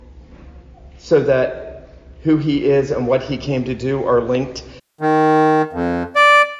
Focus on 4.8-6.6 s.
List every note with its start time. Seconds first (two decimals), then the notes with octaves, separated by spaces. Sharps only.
5.01 D#3
5.73 F2
6.16 D5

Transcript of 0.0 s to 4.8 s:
So that who he is and what he came to do are linked